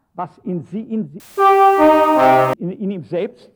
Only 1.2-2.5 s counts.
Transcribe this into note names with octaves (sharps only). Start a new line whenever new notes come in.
G4
D#4
C3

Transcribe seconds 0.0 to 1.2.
was in, sie, in,